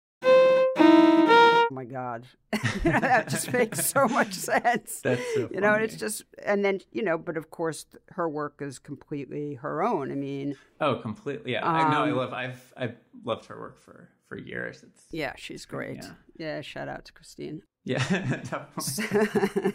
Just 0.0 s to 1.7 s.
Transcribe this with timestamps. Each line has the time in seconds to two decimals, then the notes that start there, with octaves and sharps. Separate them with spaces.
0.24 C5
0.77 D#4 E4
1.27 A#4